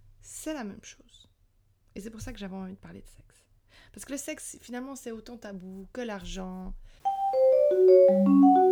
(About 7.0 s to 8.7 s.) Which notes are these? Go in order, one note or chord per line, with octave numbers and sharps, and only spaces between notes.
G5
C5
D5
F#4
C#5
G3
C#4
F#5
F#4